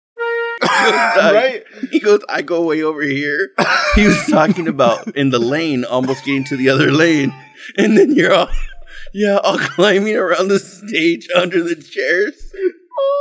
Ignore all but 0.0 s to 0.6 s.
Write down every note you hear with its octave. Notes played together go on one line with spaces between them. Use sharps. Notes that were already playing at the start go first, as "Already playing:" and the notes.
A#4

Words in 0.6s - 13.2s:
right? right? He goes, I go way over here. He was talking about in the lane, almost getting to the other lane. And then you're all, yeah, all climbing around the stage under the chairs.